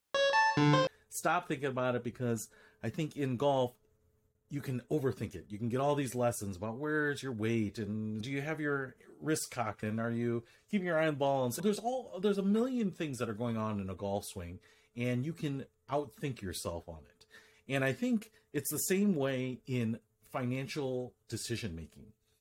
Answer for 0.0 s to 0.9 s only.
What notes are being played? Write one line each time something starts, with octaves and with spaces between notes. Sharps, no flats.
C#5
A5
D3
C5